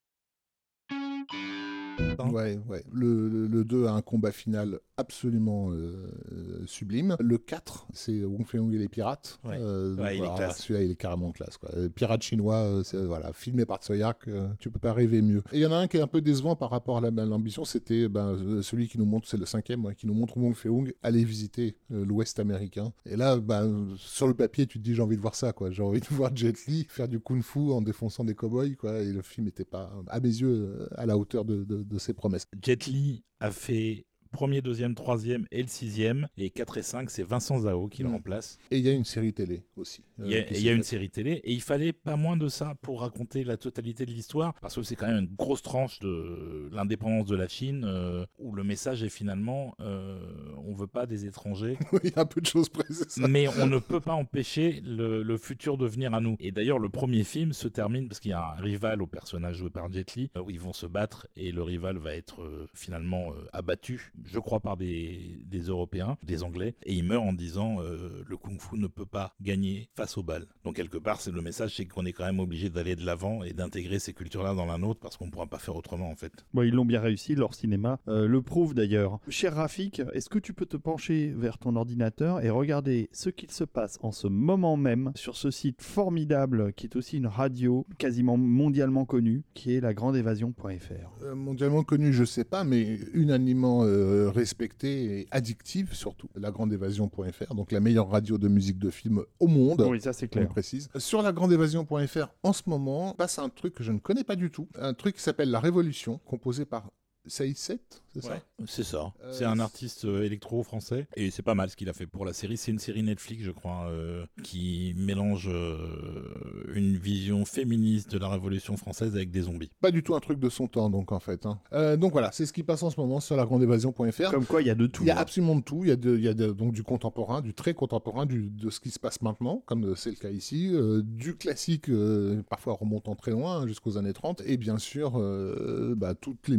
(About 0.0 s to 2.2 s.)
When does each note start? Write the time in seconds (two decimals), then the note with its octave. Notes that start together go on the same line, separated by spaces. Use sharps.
0.92 C#4
1.31 D4 B5
1.99 G#1 E2 B4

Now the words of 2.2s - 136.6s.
hein. Ouais, ouais. Le, le, le 2 a un combat final absolument euh, euh, sublime. Le 4, c'est Wong Fei-hung et les pirates. Ouais. Euh, Ouais, il est voilà. Celui-là, il est carrément classe. Quoi. Pirate chinois, euh, c'est, voilà, filmé par Tsoyak, euh, tu peux pas rêver mieux. Et il y en a un qui est un peu décevant par rapport à la- à l'ambition, c'était ben, euh, celui qui nous montre, c'est le cinquième, ouais, qui nous montre Wong Fei-hung aller visiter euh, l'Ouest américain. Et là, ben, sur le papier, tu te dis j'ai envie de voir ça, quoi. J'ai envie de voir Jet Li faire du kung-fu en défonçant des cow-boys, quoi. Et le film n'était pas, à mes yeux, à la hauteur de, de- de ses promesses. Jet Li a fait premier, deuxième, troisième et le sixième. Et 4 et 5, c'est Vincent Zhao qui le Mm. remplace. Et il y a une série télé aussi. euh, Il y a, y une série télé et il fallait pas moins de ça pour raconter la totalité de l'histoire parce que c'est quand même une grosse tranche de l'indépendance de la Chine euh, où le message est finalement euh, on veut pas des étrangers il y a un peu de choses ça. mais on ne peut pas empêcher le, le futur de venir à nous. Et d'ailleurs le premier film se termine parce qu'il y a un rival au personnage joué par Jet Li où ils vont se battre et le rival va être finalement abattu je crois par des, des Européens, des Anglais et il meurt en disant euh, le kung-fu ne peut pas gagner face aux balles. Donc quelque part, c'est le message, c'est qu'on est quand même obligé d'aller de l'avant et d'intégrer ces cultures-là dans la nôtre parce qu'on ne pourra pas faire autrement en fait. Bon, ils l'ont bien réussi, leur cinéma euh, le prouve d'ailleurs. Cher Rafik, est-ce que tu peux te pencher vers ton ordinateur et regarder ce qu'il se passe en ce moment même sur ce site formidable qui est aussi une radio quasiment mondialement connue, qui est lagrandeévasion.fr Euh, mondialement connu, je sais pas, mais unanimement euh, respecté et addictive surtout. Lagrandeévasion.fr, donc la meilleure radio de musique de film au monde. Oui, ça c'est on clair. précise. Sur lagrandeévasion.fr, en ce moment, passe un truc que je ne connais pas du tout. Un truc qui s'appelle La Révolution, composé par Saïd Set, c'est ça C'est ça. Euh, c'est un artiste euh, électro-français et c'est pas mal ce qu'il a fait pour la série. C'est une série Netflix, je crois, euh, qui mélange euh, une vision féministe de la Révolution française avec des zombies. Pas du tout un truc de son temps, donc en fait. hein. Euh, donc voilà, c'est ce qui passe en ce moment sur lagrandeévasion.fr. Comme quoi, il y a de tout. Il y a hein. absolument de tout. Il y a, de, il y a de- donc du contemporain, du très contemporain, du, de ce qui se passe maintenant, comme c'est le cas ici, euh, du classique, euh, parfois remontant très loin, hein, jusqu'aux années 30, et bien sûr, euh, bah, toutes les